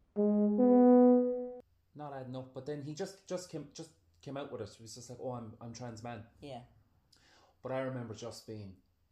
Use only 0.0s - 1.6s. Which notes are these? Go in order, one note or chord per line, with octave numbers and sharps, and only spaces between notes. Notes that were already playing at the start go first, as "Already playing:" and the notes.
G#3
B3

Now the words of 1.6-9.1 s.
not adding up. But then he just just came just came out with it. He was just like, oh, I'm I'm trans man. Yeah. But I remember just being